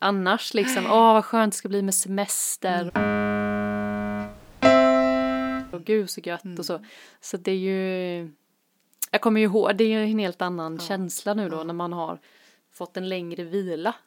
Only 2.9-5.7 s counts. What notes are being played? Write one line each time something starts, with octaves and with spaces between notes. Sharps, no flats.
G#2
C4 E5